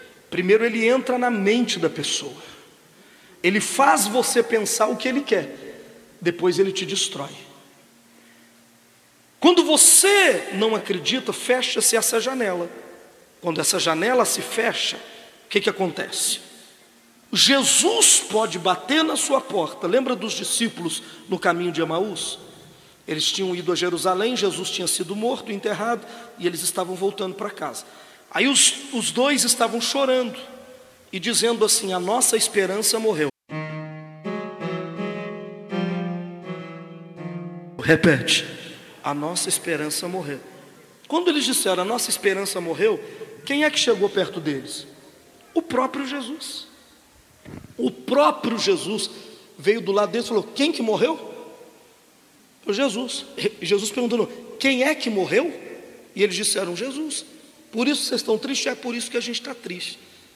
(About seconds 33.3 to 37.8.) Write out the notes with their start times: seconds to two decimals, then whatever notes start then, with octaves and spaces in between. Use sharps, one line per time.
33.50 D#3
34.25 F#3 G#3
34.61 E3 F#3
34.97 F#3 G#3
35.70 F3 G3
36.43 E3 F#3
37.17 D#3 F3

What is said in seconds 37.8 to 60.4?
Repete: A nossa esperança morreu. Quando eles disseram a nossa esperança morreu, quem é que chegou perto deles? O próprio Jesus. O próprio Jesus veio do lado deles e falou: Quem que morreu? Jesus. Jesus perguntou: Quem é que morreu? E eles disseram: Jesus. Por isso vocês estão tristes, é por isso que a gente está triste.